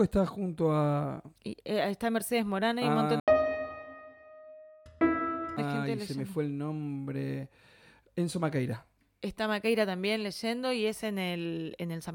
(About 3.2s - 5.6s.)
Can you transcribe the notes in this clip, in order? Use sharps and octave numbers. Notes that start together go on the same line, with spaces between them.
D#5
E4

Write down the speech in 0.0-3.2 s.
está junto a. Y, eh, está Mercedes Morana y un montón